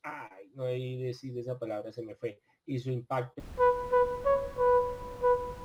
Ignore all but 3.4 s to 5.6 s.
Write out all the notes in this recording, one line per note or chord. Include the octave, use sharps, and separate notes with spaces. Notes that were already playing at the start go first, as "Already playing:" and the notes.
B4
B4
C#5
B4
B4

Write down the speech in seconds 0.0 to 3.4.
ay, no hay decir esa palabra, se me fue. Y su impacto